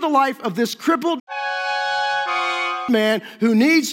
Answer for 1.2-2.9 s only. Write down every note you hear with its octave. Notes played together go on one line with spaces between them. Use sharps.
C#5 F#5 G#5
F4 C5 F#5 C#6 D#6